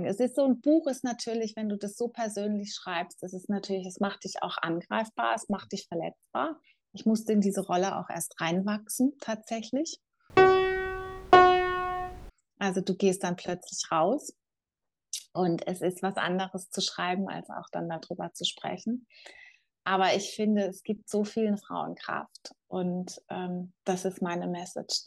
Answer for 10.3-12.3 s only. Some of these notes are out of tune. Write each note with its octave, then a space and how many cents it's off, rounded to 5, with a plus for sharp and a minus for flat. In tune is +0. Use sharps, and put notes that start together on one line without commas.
F#4 +30
F#4 -30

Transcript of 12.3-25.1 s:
Also du gehst dann plötzlich raus und es ist was anderes zu schreiben, als auch dann darüber zu sprechen. Aber ich finde, es gibt so vielen Frauen Kraft und ähm, das ist meine Message,